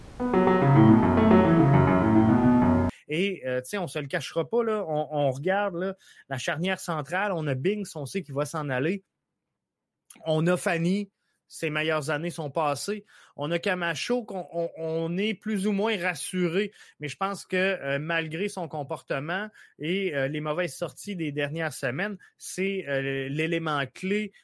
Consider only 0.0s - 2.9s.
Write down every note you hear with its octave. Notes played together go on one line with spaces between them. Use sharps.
B3
F#3
F#3
C#3
A2
B2
F#2
A3
F#3
E3
C#3
F#2
F#2
A2
A2
B2
B2
F#2